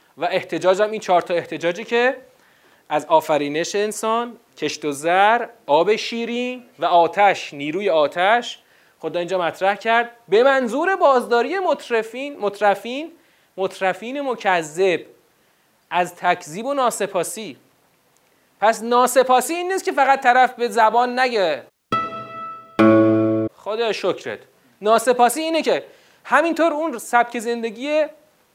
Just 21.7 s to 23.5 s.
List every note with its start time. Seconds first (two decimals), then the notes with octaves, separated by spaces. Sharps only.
21.92 E5
22.79 A2